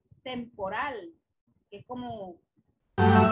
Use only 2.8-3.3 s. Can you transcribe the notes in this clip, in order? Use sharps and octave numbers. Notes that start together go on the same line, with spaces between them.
G2 F#3 A3 G4
E5